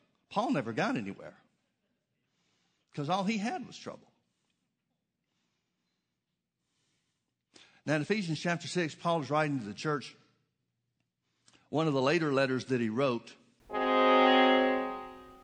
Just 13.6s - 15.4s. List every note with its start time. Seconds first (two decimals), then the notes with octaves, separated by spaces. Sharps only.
13.72 F#3 G#3 C4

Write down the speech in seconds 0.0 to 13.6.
Paul never got anywhere. Because all he had was trouble. Now in Ephesians chapter 6, Paul is writing to the church one of the later letters that he wrote.